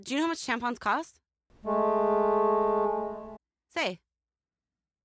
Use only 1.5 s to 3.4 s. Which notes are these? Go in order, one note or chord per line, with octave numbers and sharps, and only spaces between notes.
G#3 A3